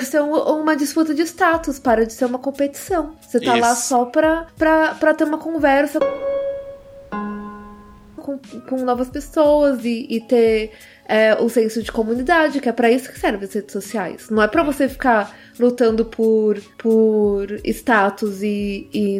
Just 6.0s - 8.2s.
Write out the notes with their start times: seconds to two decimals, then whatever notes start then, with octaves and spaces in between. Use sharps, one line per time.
6.01 C#5
7.12 G#3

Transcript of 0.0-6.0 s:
de ser um- uma disputa de status, para de ser uma competição. Você tá lá Isso. só pra, pra, pra ter uma conversa